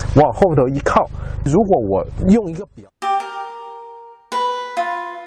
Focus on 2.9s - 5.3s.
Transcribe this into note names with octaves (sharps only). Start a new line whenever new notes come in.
G4
A#4
B4
F4